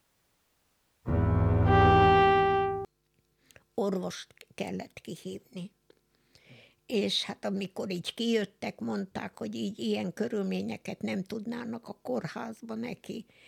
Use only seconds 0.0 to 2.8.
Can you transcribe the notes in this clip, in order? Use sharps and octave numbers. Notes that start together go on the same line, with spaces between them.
G#1 E2 G#2
G4